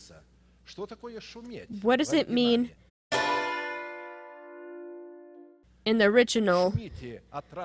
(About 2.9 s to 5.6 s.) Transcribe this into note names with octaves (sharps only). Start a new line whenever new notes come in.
D4 F4 A4 B4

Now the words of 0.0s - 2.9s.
What does it mean